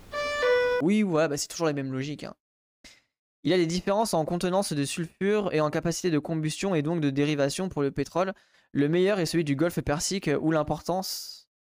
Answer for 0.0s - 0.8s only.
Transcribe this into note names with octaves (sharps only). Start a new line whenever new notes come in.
D5
B4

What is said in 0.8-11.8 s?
Oui, ouais, bah c'est toujours la même logique. Hein. Il y a des différences en contenance de sulfure et en capacité de combustion et donc de dérivation pour le pétrole. Le meilleur est celui du Golfe Persique où l'importance